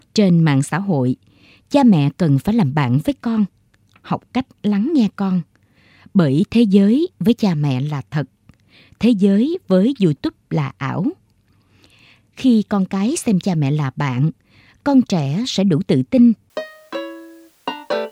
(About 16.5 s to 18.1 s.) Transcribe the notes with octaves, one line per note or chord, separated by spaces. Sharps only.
D#5
E4 C#5
D4 A#5
A3 G4 B4 D5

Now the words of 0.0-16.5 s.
trên mạng xã hội, cha mẹ cần phải làm bạn với con, học cách lắng nghe con, bởi thế giới với cha mẹ là thật, thế giới với YouTube là ảo. Khi con cái xem cha mẹ là bạn, con trẻ sẽ đủ tự tin